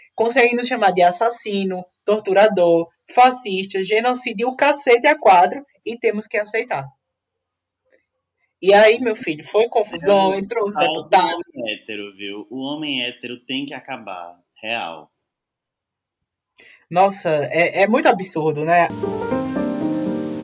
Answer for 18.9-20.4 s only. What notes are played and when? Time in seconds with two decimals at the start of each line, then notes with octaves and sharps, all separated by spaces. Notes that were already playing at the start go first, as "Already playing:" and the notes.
Already playing: A2 G3 D4 A#4
19.03 G3 D4 G4
19.12 A4
19.21 A#4
19.31 D#3 C4 C5
19.55 G3 A#3 D4 D5
19.80 D#3 D#4
20.06 G3 A#3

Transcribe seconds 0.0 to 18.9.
conseguindo chamar de assassino, torturador, fascista, genocídio, o cacete a quadro, e temos que aceitar. E aí, meu filho, foi confusão, entrou os deputados. O homem hétero, viu? O homem hétero tem que acabar. Real. Nossa, é, é muito absurdo, né?